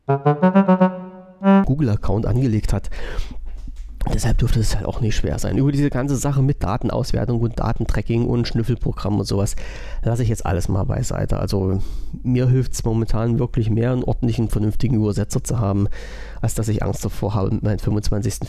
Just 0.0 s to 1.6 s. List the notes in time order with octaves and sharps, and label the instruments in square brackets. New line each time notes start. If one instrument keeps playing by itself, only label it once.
[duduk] C#3
D3
F#3
G3
F#3
F#3
G3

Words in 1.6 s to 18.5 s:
Google-Account angelegt hat. Deshalb dürfte es halt auch nicht schwer sein. Über diese ganze Sache mit Datenauswertung und Datentracking und Schnüffelprogramm und sowas lasse ich jetzt alles mal beiseite. Also mir hilft es momentan wirklich mehr, einen ordentlichen, vernünftigen Übersetzer zu haben, als dass ich Angst davor habe, mit meinem 25.